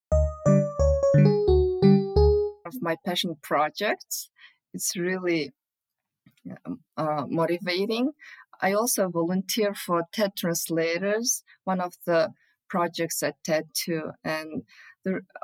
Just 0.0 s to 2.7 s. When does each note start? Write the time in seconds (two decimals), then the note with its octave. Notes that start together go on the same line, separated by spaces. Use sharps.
0.12 D2 D#5
0.46 D3 G3 D5
0.79 D2 C#5
1.03 C#5
1.14 D3 G3
1.25 G#4
1.48 D2 F#4
1.82 D3 G3 G4
2.16 D2 G#4